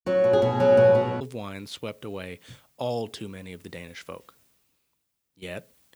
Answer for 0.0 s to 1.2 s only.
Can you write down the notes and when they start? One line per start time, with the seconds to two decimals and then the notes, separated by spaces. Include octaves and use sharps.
0.06 F#3 F#4
0.24 B2
0.33 G#4
0.42 B2
0.60 F#3
0.77 B2
0.95 B2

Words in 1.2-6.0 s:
of wine swept away all too many of the Danish folk. Yet